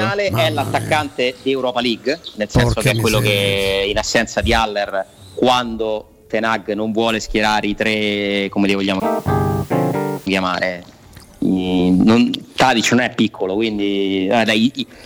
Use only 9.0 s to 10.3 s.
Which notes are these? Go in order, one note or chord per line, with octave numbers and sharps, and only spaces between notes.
A3 A#3 D#4 G4 E5
G1 C2 G4 G#4
B2 D3 F3 C4 C#4
D3 G3 A#4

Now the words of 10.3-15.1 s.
chiamare, non, Tadic non è piccolo, quindi eh, dai, i-